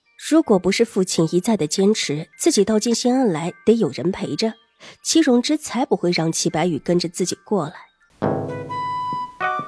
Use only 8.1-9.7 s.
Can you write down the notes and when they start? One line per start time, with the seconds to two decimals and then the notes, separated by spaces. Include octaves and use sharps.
8.22 G#1 C#2 A2
8.48 B4
8.69 B5
9.41 F#4 D#5 F#5 D6